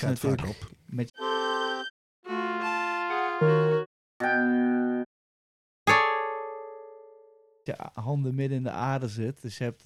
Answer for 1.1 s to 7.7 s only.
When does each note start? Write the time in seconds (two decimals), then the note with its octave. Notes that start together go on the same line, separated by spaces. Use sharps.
1.20 C4 G4 A4 C6 D6 G6
2.26 A3 F4 F#4
2.62 A5
3.10 G#4 F#5
3.41 D#3 F#4 A#4 C#5
4.20 B2 G5
5.87 G#4 A4 C#5 D5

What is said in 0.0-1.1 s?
je natuurlijk op. met